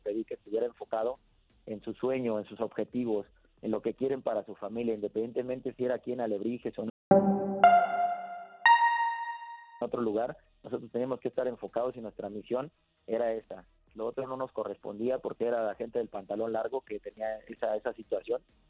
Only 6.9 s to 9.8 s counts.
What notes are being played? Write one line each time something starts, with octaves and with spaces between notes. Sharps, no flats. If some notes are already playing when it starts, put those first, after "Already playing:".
G3
F5
A#5